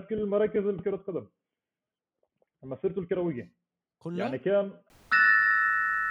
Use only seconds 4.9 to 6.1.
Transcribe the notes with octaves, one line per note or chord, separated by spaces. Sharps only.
E6 F#6 A6 A#6 E7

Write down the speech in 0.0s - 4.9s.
كل المراكز الكره قدم. مسيرته الكروية. كلها يعني كان